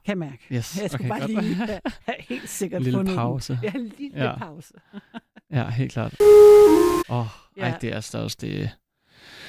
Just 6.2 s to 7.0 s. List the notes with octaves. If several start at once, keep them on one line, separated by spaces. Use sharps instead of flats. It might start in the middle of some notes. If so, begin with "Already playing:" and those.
Already playing: G#4
D#4
F4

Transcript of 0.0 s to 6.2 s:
Kan jeg mærke. Yes, Jeg skal okay, bare godt. lige have, have helt sikkert lille fundet den. pause. Ja, en lille Ja. pause. Ja, helt klart.